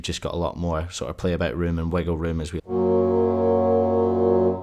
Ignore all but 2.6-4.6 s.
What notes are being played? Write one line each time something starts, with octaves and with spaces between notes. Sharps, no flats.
F#2 A#2 F#3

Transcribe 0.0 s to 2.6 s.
just got a lot more sort of play about room and wiggle room, as we